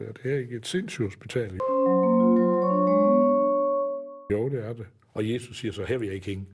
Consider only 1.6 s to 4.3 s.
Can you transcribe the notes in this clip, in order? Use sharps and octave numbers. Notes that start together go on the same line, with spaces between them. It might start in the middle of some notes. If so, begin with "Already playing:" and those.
Already playing: C5 C6
C#4
F#3
A#3
F4
F#3 C5 C6
F#3
C#5 C#6
D4
G#3 C#5 C#6
B3
D4